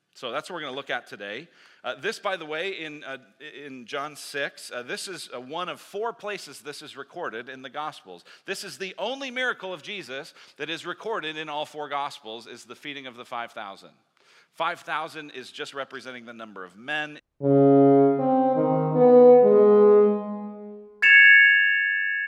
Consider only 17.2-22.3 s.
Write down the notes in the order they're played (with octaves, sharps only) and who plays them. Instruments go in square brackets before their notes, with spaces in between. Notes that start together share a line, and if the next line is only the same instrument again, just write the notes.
[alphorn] C#3
C4
D#3
B3
G#3
[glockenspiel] G#6 A6 C#7 E7 F7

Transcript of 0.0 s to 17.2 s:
So that's what we're going to look at today. Uh, this, by the way, in, uh, in John 6, uh, this is uh, one of four places this is recorded in the Gospels. This is the only miracle of Jesus that is recorded in all four Gospels, is the feeding of the 5,000. 5,000 is just representing the number of men.